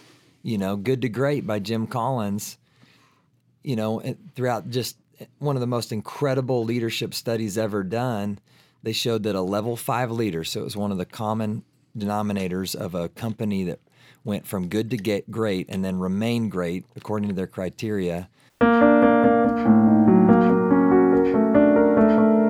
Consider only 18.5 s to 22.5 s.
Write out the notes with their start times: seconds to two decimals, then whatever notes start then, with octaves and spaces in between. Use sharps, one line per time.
18.61 A#3
18.81 D4
19.02 A#3
19.24 A#3
19.44 A#3
19.65 A2
19.87 D#4
20.07 F#3
20.29 A#3
20.50 A#3
20.71 C#4
20.91 F#4
21.13 A#4
21.34 A3
21.55 D4
21.76 A#4
21.97 A3
22.18 A3